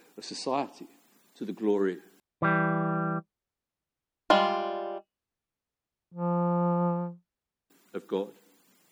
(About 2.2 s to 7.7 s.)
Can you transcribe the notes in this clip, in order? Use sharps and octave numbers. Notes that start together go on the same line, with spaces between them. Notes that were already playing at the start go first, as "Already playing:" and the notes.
E3 G3
G3 G#3 F4
F3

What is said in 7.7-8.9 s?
of God.